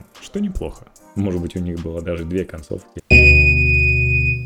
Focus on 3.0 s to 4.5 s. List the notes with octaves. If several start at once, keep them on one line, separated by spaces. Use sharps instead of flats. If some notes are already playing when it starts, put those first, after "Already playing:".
D2 B2 D#7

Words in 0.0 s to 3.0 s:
что неплохо. Может быть, у них было даже две концовки.